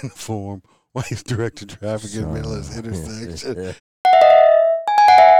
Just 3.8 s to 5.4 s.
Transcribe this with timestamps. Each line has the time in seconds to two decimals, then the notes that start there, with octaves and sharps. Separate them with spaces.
4.05 F#5
4.13 E5
4.21 D#5
4.30 E5
4.88 G#5
4.98 G#5
5.08 F#5
5.18 E5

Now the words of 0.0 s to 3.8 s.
uniform while he's directing traffic in the middle of this intersection.